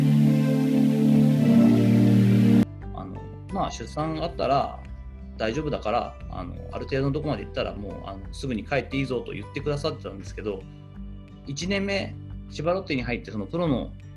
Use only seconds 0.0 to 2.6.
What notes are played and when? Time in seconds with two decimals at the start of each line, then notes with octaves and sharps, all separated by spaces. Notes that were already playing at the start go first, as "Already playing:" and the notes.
Already playing: D3 A3 C4
0.20 C5
1.34 A#2 G3 A#3 D4 E5